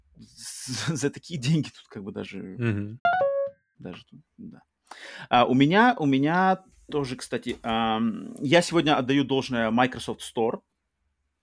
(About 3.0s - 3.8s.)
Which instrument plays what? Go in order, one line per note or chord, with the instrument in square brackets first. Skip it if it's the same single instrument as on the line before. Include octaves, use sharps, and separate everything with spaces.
[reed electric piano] F5
F#5
C#5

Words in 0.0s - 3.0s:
за такие деньги тут как бы даже, mm-hmm.